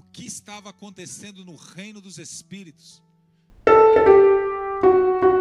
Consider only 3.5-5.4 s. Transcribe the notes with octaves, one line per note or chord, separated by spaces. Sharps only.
A4
A4
G4
F#4
F#4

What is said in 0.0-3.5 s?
que estava acontecendo no reino dos Espíritos